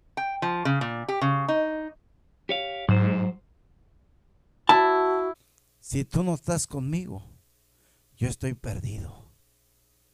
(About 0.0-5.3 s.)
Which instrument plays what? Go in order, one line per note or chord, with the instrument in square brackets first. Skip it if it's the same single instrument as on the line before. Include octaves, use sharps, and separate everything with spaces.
[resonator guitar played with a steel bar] G5
F3
C#3
A#2
G4
C#3
D#4
[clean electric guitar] G4 C#5 F5
[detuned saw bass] G#2 [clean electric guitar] F#3 C5
[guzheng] E4 [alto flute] F#4 [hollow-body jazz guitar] A5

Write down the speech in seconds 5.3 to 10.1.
si tú no estás conmigo, yo estoy perdido.